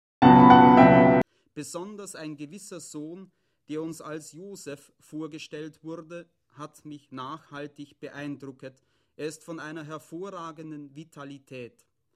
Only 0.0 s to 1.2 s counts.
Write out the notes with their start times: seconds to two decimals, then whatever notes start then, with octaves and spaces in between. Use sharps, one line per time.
0.22 C#2 B2 F#3 F#5 A5
0.40 B5
0.50 F#5 A5
0.77 C#2 B2 F#3 E5 G5